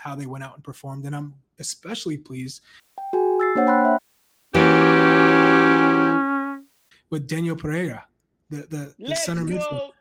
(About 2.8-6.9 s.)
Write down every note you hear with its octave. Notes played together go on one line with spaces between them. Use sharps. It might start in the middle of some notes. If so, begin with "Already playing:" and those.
G5
F#4 G#4 G#5
E6 A6 C7
A#3 D4 C5 C#5 F#5
G5 B5 C6 F#6
E5
G#2 E3 F#3 A#3 C#4 G4